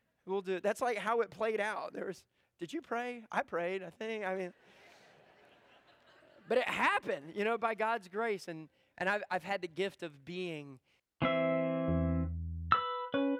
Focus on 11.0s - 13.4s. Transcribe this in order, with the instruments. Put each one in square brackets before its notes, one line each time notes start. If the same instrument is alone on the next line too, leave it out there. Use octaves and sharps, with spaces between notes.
[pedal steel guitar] E3 C4 E5
[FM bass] E2
[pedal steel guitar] B4 E6
[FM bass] C#4 [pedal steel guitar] B4